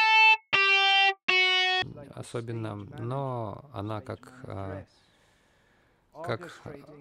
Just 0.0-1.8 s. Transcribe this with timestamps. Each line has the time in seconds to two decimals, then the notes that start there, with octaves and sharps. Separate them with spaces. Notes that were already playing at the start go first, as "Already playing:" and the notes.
Already playing: A4
0.54 G4
1.30 F#4